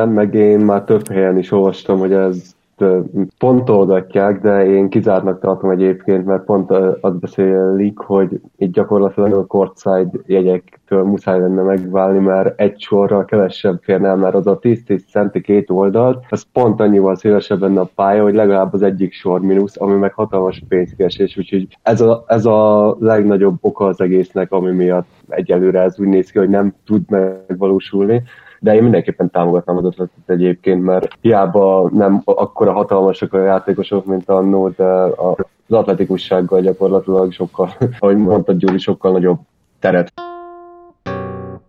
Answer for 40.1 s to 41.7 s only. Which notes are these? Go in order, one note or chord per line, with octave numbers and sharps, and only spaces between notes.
F4
F#2 B2 G4 C#5